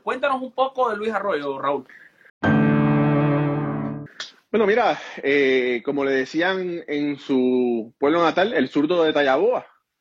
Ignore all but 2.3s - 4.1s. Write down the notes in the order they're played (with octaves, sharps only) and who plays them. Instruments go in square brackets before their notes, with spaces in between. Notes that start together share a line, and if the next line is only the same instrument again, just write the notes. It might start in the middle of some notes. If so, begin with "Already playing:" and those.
[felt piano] A1 A2 G6 [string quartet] D3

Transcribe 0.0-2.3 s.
Cuéntanos un poco de Luis Arroyo, Raúl.